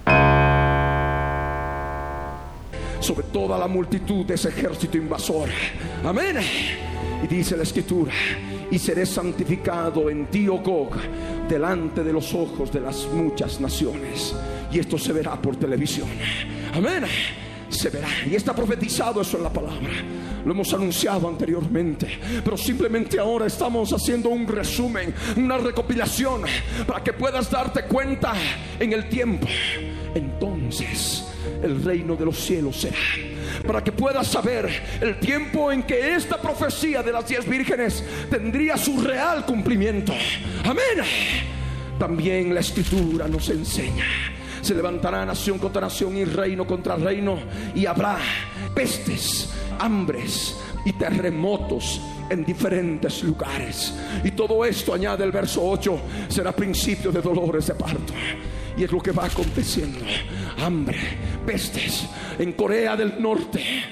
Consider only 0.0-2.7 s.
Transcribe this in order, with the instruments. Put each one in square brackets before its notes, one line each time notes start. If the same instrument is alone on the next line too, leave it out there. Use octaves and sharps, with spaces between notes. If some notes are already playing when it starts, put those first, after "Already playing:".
[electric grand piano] C#2 D#7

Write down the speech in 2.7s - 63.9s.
sobre toda la multitud de ese ejército invasor. Amén. Y dice la escritura, y seré santificado en ti, oh Gog, delante de los ojos de las muchas naciones. Y esto se verá por televisión. Amén. Se verá. Y está profetizado eso en la palabra. Lo hemos anunciado anteriormente. Pero simplemente ahora estamos haciendo un resumen, una recopilación, para que puedas darte cuenta en el tiempo. Entonces el reino de los cielos será para que puedas saber el tiempo en que esta profecía de las diez vírgenes tendría su real cumplimiento. Amén. También la escritura nos enseña. Se levantará nación contra nación y reino contra reino y habrá pestes, hambres y terremotos en diferentes lugares. Y todo esto, añade el verso 8, será principio de dolores de parto. Y es lo que va aconteciendo. Hambre, pestes. En Corea del Norte